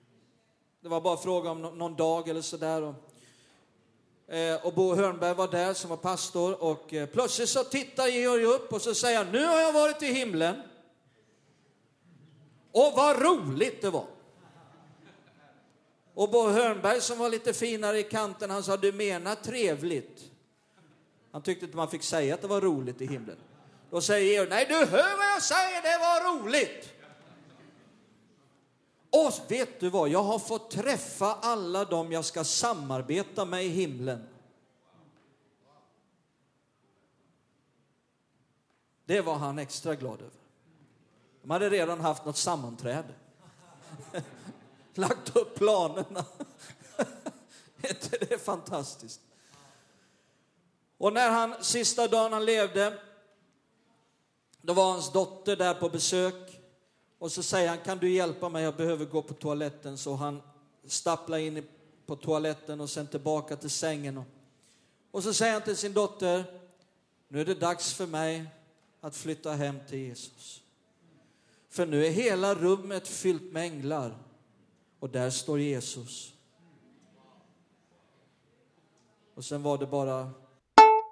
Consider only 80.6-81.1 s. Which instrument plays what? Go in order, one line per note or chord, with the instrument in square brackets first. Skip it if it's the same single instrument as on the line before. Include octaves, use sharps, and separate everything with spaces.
[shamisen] A4